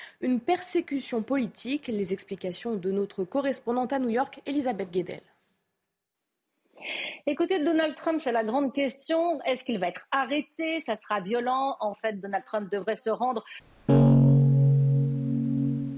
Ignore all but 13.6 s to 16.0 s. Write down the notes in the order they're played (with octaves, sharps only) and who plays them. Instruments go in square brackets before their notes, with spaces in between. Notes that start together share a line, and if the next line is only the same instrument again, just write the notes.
[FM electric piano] C#3 A#3 C#4